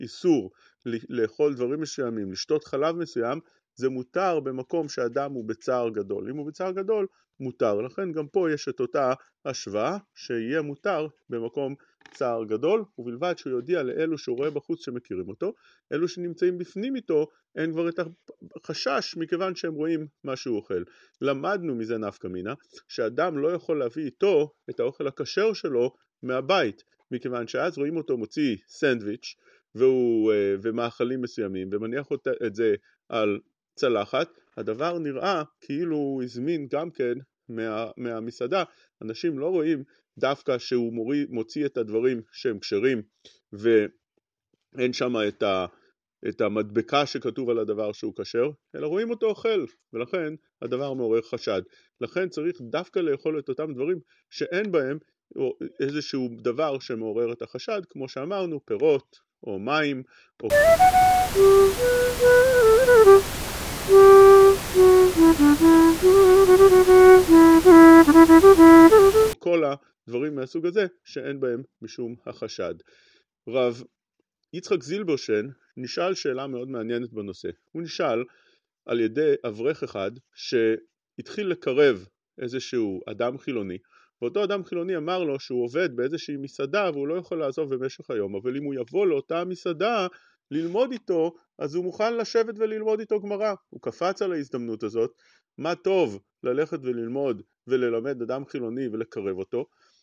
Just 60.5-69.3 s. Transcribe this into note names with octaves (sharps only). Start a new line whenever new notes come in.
D5
E5
F#5
F#5
G4
B4
B4
C5
B4
A4
C5
B4
A4
G4
G4
F#4
E4
D4
E4
F#4
G4
F#4
G4
F#4
G4
F#4
F#4
E4
F#4
E4
D4
E4
E4
G4
E4
A4
G4
A4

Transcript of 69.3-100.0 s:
קולה, דברים מהסוג הזה שאין בהם משום החשד. רב יצחק זילברשן נשאל שאלה מאוד מעניינת בנושא. הוא נשאל על ידי אברך אחד שהתחיל לקרב איזשהו אדם חילוני ואותו אדם חילוני אמר לו שהוא עובד באיזושהי מסעדה והוא לא יכול לעזוב במשך היום אבל אם הוא יבוא לאותה מסעדה ללמוד איתו אז הוא מוכן לשבת וללמוד איתו גמרא הוא קפץ על ההזדמנות הזאת מה טוב ללכת וללמוד וללמד אדם חילוני ולקרב אותו